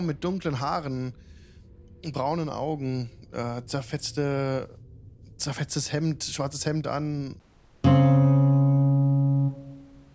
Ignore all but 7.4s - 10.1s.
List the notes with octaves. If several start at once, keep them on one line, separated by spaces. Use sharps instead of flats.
C#3 C4